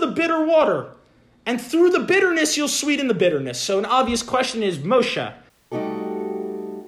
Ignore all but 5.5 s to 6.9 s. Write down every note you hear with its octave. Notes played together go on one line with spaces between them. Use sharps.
G3 A3 D#4 F#4 G4 A4